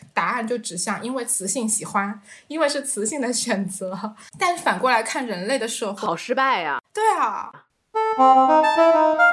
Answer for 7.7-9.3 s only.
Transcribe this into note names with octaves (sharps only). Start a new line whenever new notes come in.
A4
C4
C4
D#4
A5
E4
D#4
F5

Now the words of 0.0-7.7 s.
答案就指向因为雌性喜欢，因为是雌性的选择。但是反过来看人类的社会，好失败呀、对啊，